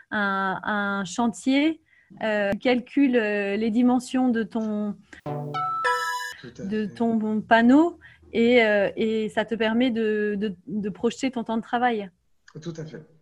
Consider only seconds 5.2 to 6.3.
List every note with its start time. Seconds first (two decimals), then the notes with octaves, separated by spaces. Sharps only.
5.26 B2 D3
5.54 F#5 E6
5.85 B4 B5 G#6 A6